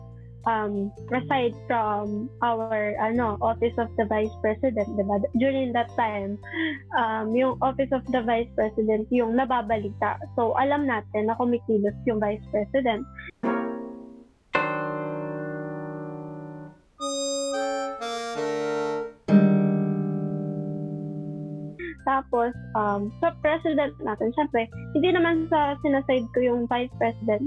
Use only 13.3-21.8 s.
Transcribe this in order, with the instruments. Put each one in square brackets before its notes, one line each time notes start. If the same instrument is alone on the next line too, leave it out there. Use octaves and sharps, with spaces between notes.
[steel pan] A#3 C4 E4 G4 A#4 C#5
[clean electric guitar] D#3 F#3 D4 C5
[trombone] C#4 [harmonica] D#6
[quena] A4 [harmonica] G5
[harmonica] A#3 F5
[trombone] D3 [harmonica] A3 [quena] A#4
[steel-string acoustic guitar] D3 D#3 G3 G#3